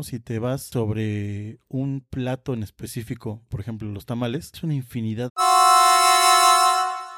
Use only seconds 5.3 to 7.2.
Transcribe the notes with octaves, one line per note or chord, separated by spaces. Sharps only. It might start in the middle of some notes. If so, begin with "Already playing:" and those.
F4 F#4 E6